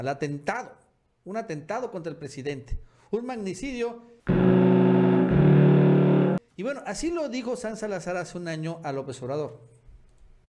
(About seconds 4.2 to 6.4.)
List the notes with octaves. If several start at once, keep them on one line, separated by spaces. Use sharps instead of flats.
C3 F#3
D3 F#3